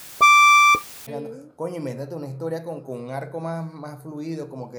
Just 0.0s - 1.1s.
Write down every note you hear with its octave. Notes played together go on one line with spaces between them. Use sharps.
D6